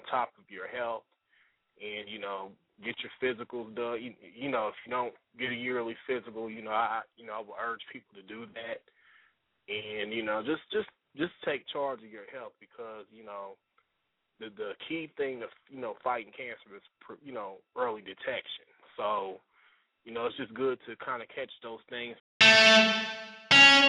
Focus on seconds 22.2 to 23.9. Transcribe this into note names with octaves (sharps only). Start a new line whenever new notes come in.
A3
C#4